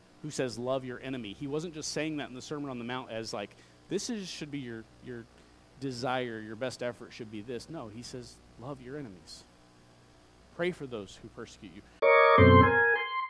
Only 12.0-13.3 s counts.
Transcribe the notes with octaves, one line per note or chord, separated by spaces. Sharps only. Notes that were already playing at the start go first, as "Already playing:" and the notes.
A#4 C#5 D#5 C#6 D6
F#2 B2 C4 A4 C5 C6
A#4 G#5
C6